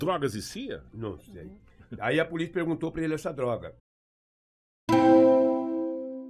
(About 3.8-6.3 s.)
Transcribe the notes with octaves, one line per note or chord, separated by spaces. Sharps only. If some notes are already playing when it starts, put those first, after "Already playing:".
C4 E4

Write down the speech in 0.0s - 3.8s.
Drogas e CIA? Não sei. Aí a polícia perguntou pra ele essa droga.